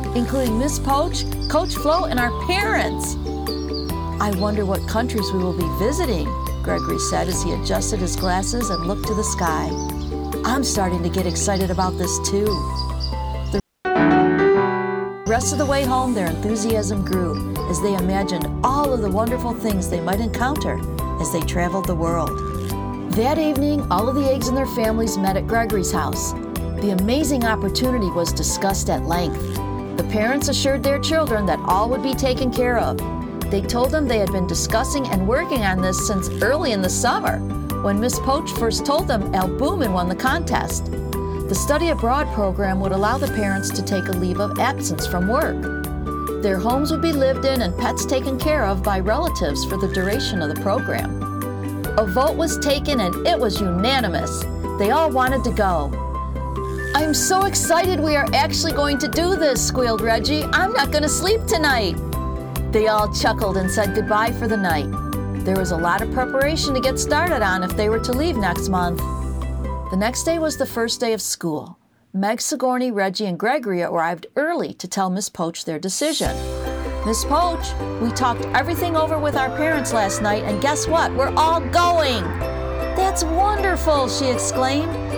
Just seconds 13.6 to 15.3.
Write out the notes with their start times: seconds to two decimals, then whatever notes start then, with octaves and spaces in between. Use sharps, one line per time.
13.85 F#4
13.95 E2 D3 F#3 A3 E4
14.11 F#4
14.38 G4
14.54 B2 G3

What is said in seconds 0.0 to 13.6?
including Miss Poach, Coach Flo, and our parents. I wonder what countries we will be visiting, Gregory said as he adjusted his glasses and looked to the sky. I'm starting to get excited about this too. The